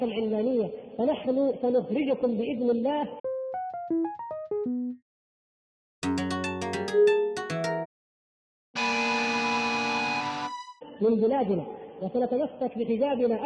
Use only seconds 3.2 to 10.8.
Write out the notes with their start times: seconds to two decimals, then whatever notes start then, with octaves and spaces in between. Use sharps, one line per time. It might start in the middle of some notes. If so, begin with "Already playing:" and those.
3.24 C5
3.54 F#5
3.74 F5
3.90 E4
4.05 G#5
4.19 A#5
4.31 D#5
4.51 G#4
4.66 B3
6.03 F#2
6.18 F#3
6.30 F#4
6.44 A5
6.61 A#3
6.73 G3
6.88 G#4
7.07 A5
7.37 F#4
7.50 E3
7.64 A#4
8.77 A#3 B3 D4 G#5 B5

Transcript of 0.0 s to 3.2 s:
العلمانية فنحن سنخرجكم بإذن الله